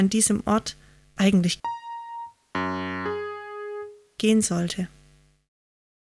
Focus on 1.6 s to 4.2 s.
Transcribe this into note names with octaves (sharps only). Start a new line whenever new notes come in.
A#5
F#2
G#4